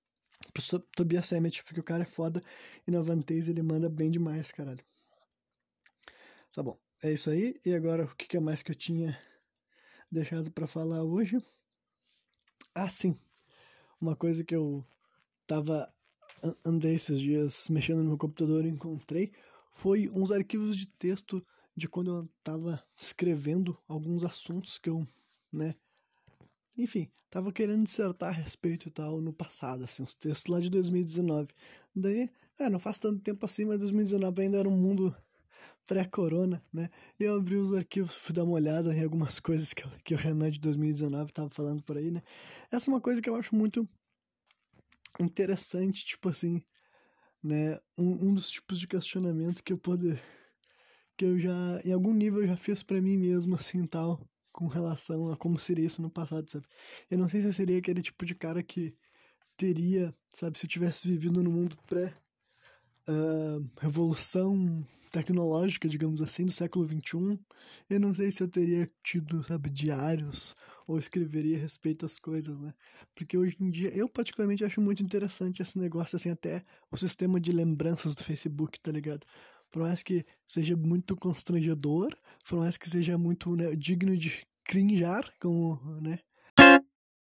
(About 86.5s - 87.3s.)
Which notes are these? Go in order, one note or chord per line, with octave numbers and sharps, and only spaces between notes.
C#4 F4 C5